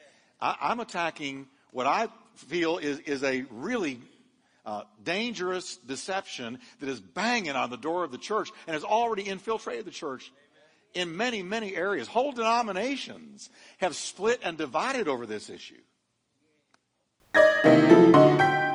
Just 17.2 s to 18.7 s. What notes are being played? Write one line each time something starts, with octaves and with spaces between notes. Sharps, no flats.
D5 D#5 G#6 A#6
C3 D#3 E3 A#3 D#4
F3 F#3 E4 A4
D3 D#4 F#4 D#5 C6
G5 G6 B6